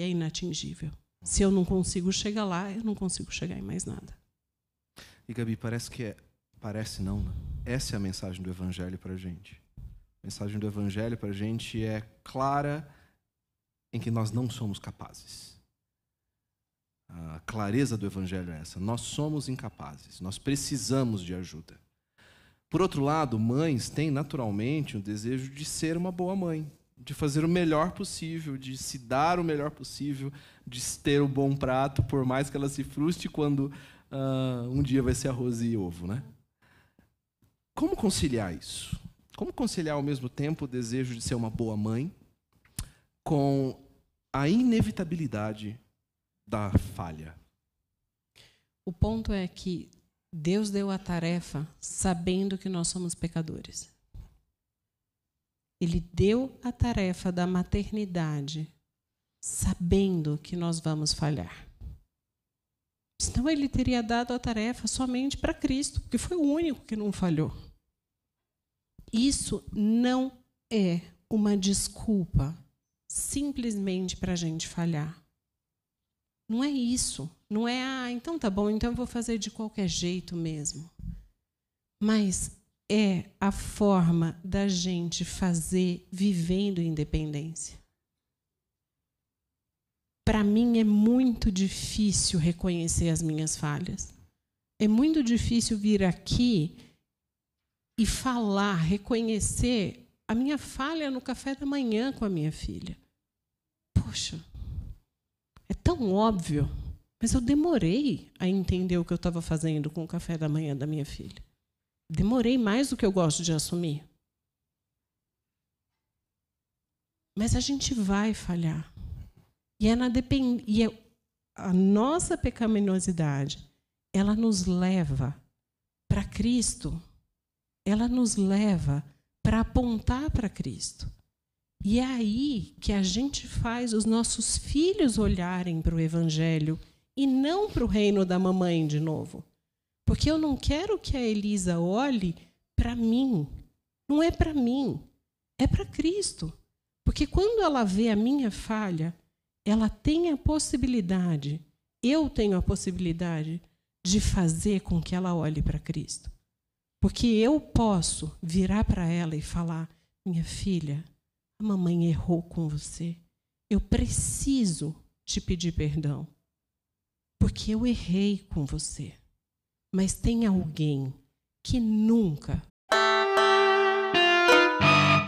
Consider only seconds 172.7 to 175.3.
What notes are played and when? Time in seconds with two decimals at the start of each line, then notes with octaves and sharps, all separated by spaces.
172.92 A3 G4
173.37 A3
174.15 F4
174.48 D#4 B4
174.81 G2 D3 E5 D#6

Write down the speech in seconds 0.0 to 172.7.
é inatingível. Se eu não consigo chegar lá, eu não consigo chegar em mais nada. E Gabi, parece que é. Parece não, né? Essa é a mensagem do Evangelho para a gente. A mensagem do Evangelho para a gente é clara em que nós não somos capazes. A clareza do Evangelho é essa. Nós somos incapazes, nós precisamos de ajuda. Por outro lado, mães têm naturalmente o desejo de ser uma boa mãe, de fazer o melhor possível, de se dar o melhor possível, de ter o bom prato, por mais que ela se frustre quando uh, um dia vai ser arroz e ovo, né? Como conciliar isso? Como conciliar ao mesmo tempo o desejo de ser uma boa mãe com a inevitabilidade da falha? O ponto é que Deus deu a tarefa sabendo que nós somos pecadores. Ele deu a tarefa da maternidade sabendo que nós vamos falhar. Senão ele teria dado a tarefa somente para Cristo, que foi o único que não falhou. Isso não é uma desculpa simplesmente para a gente falhar. Não é isso. Não é, ah, então tá bom, então eu vou fazer de qualquer jeito mesmo. Mas é a forma da gente fazer vivendo independência. Para mim é muito difícil reconhecer as minhas falhas. É muito difícil vir aqui e falar, reconhecer a minha falha no café da manhã com a minha filha. Poxa, é tão óbvio, mas eu demorei a entender o que eu estava fazendo com o café da manhã da minha filha. Demorei mais do que eu gosto de assumir. Mas a gente vai falhar. E é na depend... e é... a nossa pecaminosidade, ela nos leva para Cristo. Ela nos leva para apontar para Cristo. E é aí que a gente faz os nossos filhos olharem para o Evangelho e não para o reino da mamãe de novo. Porque eu não quero que a Elisa olhe para mim. Não é para mim, é para Cristo. Porque quando ela vê a minha falha, ela tem a possibilidade, eu tenho a possibilidade de fazer com que ela olhe para Cristo. Porque eu posso virar para ela e falar: minha filha, a mamãe errou com você. Eu preciso te pedir perdão. Porque eu errei com você. Mas tem alguém que nunca